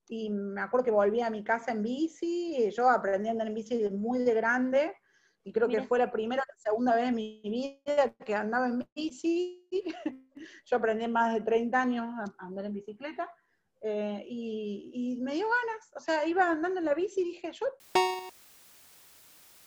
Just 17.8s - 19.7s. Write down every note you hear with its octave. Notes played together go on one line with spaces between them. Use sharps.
F#4 F#5 A#5